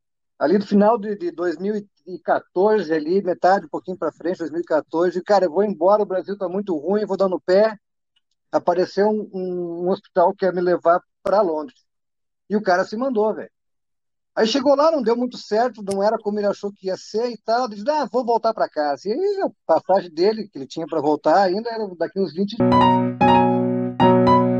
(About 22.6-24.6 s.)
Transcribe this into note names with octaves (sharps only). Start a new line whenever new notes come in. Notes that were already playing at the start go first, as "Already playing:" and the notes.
Already playing: B2 F#3
B5
A#5
B2 F#3 G#5
A#5
G#5
B2 F#3 A#5
B5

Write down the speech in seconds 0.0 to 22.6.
ali no final de, de 2014, ali, metade, um pouquinho para frente, 2014, cara, eu vou embora, o Brasil está muito ruim, vou dar no pé. Apareceu um, um, um hospital que ia me levar para Londres. E o cara se mandou, velho. Aí chegou lá, não deu muito certo, não era como ele achou que ia ser e tal. Ele disse, ah, vou voltar para casa. E aí a passagem dele, que ele tinha para voltar, ainda era daqui uns 20